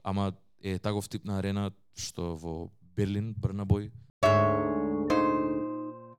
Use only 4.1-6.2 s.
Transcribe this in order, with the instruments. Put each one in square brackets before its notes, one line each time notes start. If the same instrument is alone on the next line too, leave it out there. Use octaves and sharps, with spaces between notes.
[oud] D2 G#2 [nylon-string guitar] G#3 E5 [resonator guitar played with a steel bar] C#5
[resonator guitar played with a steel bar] A#2 C5 [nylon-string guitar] D#4